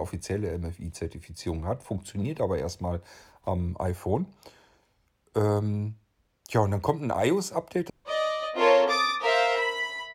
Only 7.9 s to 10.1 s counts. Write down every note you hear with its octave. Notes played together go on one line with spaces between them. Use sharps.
D5 D#5
C4 F4 A4 A#4 C#5
D6 D#6 A6 D7
A#4 C5 E5 F5
B5